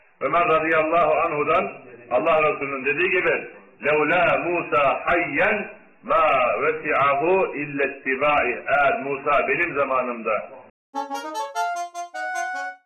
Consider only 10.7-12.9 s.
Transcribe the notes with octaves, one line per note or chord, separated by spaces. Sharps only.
C#4 A4
C#4
A#4
D#4
A4
C#5
A4 F5
F4
F4
D#4 F#5
F4
C#4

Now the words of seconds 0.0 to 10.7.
Ömer radıyallahu anhudan Allah Resulü'nün dediği gibi لَوْلَا Musa hayyen ma vesi'ahu illa ittiba'i. Eğer Musa benim zamanımda